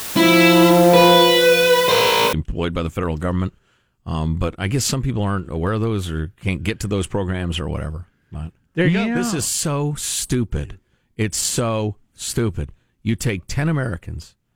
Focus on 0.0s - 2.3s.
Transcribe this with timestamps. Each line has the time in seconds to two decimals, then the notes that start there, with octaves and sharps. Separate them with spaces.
0.17 F3 E4
0.94 B4
1.88 A#4 C5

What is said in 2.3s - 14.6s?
employed by the federal government. Um, but I guess some people aren't aware of those or can't get to those programs or whatever. But There you Yeah. go. This is so stupid. It's so stupid. You take 10 Americans,